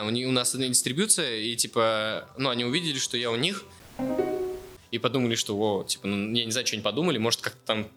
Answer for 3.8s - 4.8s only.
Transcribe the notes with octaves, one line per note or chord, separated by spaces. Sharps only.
C4
D#4
F#4